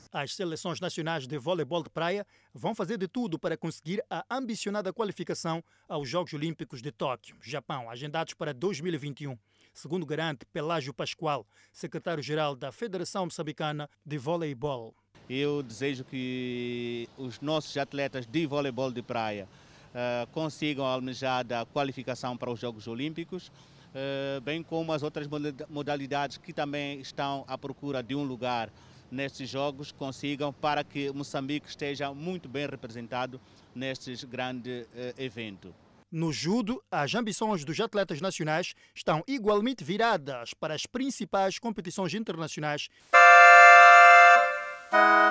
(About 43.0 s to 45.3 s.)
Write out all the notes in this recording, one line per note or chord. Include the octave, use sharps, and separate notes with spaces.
C5 D5 F5 E6
G#3 E4 D#5 F#5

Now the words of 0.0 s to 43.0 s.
As seleções nacionais de voleibol de praia vão fazer de tudo para conseguir a ambicionada qualificação aos Jogos Olímpicos de Tóquio, Japão, agendados para 2021, segundo garante Pelágio Pascoal, secretário-geral da Federação Moçambicana de Voleibol. Eu desejo que os nossos atletas de voleibol de praia uh, consigam a almejada qualificação para os Jogos Olímpicos, uh, bem como as outras modalidades que também estão à procura de um lugar nestes jogos consigam para que Moçambique esteja muito bem representado nestes grandes eh, eventos. No judo, as ambições dos atletas nacionais estão igualmente viradas para as principais competições internacionais